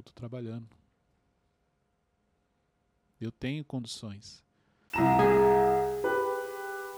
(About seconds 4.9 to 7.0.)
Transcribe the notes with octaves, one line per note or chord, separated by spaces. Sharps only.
C2 A#5 E7
G#4
G4 B4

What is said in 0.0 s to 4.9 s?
tô trabalhando. Eu tenho condições.